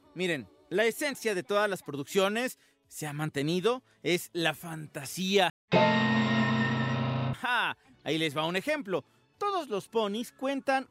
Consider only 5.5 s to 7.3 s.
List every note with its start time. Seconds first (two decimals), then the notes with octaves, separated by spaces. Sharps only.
5.73 C3 F3 A3 A#3 A4 D#5 A#6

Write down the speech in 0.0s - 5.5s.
Miren, la esencia de todas las producciones se ha mantenido es la fantasía.